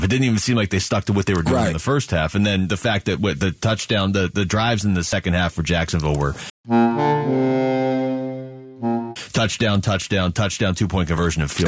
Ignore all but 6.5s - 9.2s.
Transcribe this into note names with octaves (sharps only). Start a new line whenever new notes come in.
A#2
D3
C3
A#2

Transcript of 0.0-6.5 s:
It didn't even seem like they stuck to what they were doing right. in the first half. And then the fact that what the touchdown, the, the drives in the second half for Jacksonville were